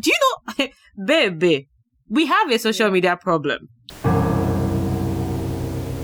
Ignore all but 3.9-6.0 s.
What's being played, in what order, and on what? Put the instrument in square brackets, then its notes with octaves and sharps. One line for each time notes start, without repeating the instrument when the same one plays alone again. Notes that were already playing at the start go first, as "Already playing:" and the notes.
[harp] E1 C2 F#2 G3 G#6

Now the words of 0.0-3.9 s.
Do you know, baby? We have a social media problem.